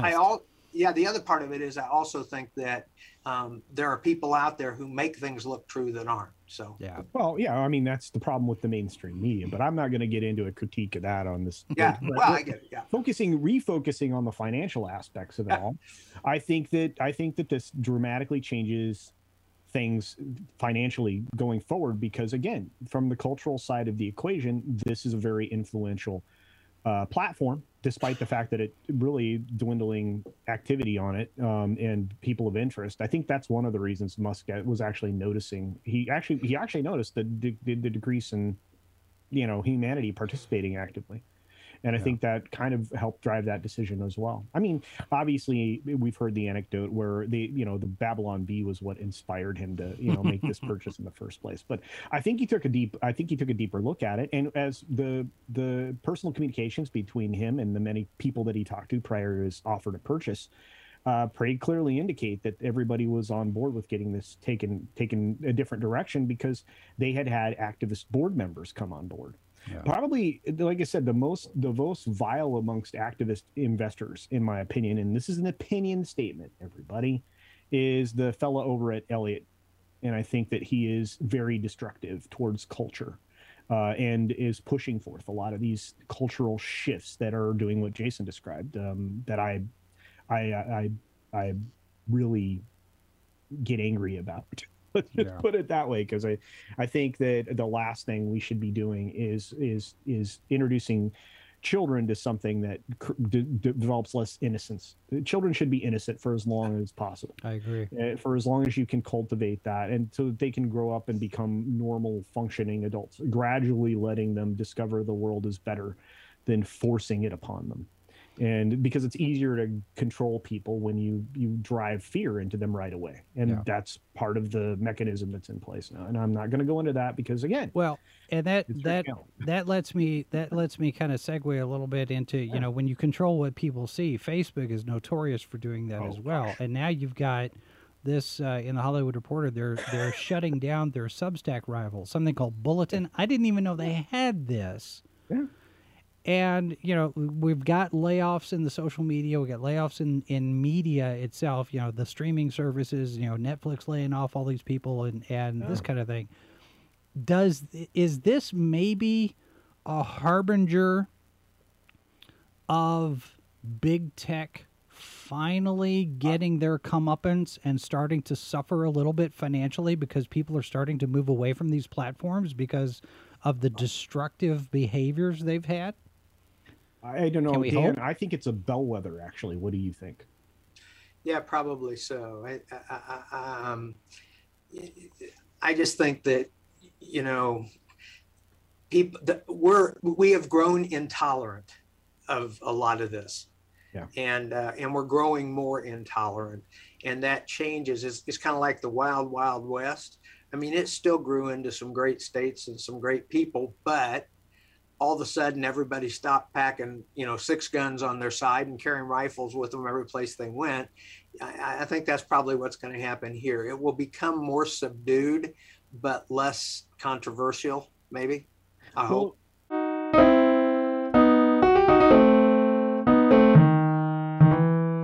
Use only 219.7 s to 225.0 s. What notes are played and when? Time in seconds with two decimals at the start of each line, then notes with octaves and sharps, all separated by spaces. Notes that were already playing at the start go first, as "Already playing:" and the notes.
Already playing: D#4 F#4
220.13 D#4
220.18 C4 E4
221.14 B3 D#4
221.62 F#4
221.75 G4
221.88 D#4 F#4
222.00 D#4
222.10 A3 C4
223.07 B3 D#4
223.31 A3 C4
223.55 D#3
224.40 D#3
224.51 E3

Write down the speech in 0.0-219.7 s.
I all yeah. The other part of it is I also think that um, there are people out there who make things look true that aren't. So yeah. Well, yeah. I mean, that's the problem with the mainstream media, but I'm not going to get into a critique of that on this. yeah. But- Well, I get it. Yeah. focusing refocusing on the financial aspects of it all i think that i think that this dramatically changes things financially going forward because again from the cultural side of the equation this is a very influential uh, platform despite the fact that it really dwindling activity on it um, and people of interest. I think that's one of the reasons musk was actually noticing. He actually he actually noticed the the, the decrease in you know humanity participating actively and I think that kind of helped drive that decision as well. I mean, obviously, we've heard the anecdote where the you know the Babylon Bee was what inspired him to you know make this purchase in the first place. But I think he took a deep I think he took a deeper look at it, and as the the personal communications between him and the many people that he talked to prior to his offer to purchase. Uh, pretty clearly indicate that everybody was on board with getting this taken taken a different direction because they had had activist board members come on board probably like i said the most the most vile amongst activist investors in my opinion and this is an opinion statement everybody is the fella over at elliott. And i think that he is very destructive towards culture uh, and is pushing forth a lot of these cultural shifts that are doing what jason described um, that i i i i really get angry about let's just Yeah. put it that way because i i think that the last thing we should be doing is is is introducing children to something that cr- de- de- develops less innocence children should be innocent for as long as possible I agree. uh, for as long as you can cultivate that and so that they can grow up and become normal functioning adults gradually letting them discover the world is better than forcing it upon them and because it's easier to control people when you you drive fear into them right away and Yeah. that's part of the mechanism that's in place now and i'm not going to go into that because again Well, and that that that lets me that lets me kind of segue a little bit into you know when you control what people see. Facebook is notorious for doing that Oh, as well. And now you've got this uh, in the Hollywood Reporter. They're they're shutting down their Substack rival, something called Bulletin. I didn't even know they had this. Yeah. And you know we've got layoffs in the social media. We got layoffs in in media itself. You know the streaming services. You know Netflix laying off all these people and and this oh. kind of thing does is this maybe a harbinger of big tech finally getting their comeuppance and starting to suffer a little bit financially because people are starting to move away from these platforms because of the destructive behaviors they've had? I, I don't know dan hope? i think it's a bellwether actually what do you think Yeah, probably so. I, I, I, um, I just think that you know, people that we're we have grown intolerant of a lot of this, Yeah. and uh, and we're growing more intolerant, and that changes. It's, it's kind of like the wild wild west. I mean, it still grew into some great states and some great people, but all of a sudden everybody stopped packing you know six guns on their side and carrying rifles with them every place they went I, I think that's probably what's going to happen here. It will become more subdued, but less controversial, maybe. I hope.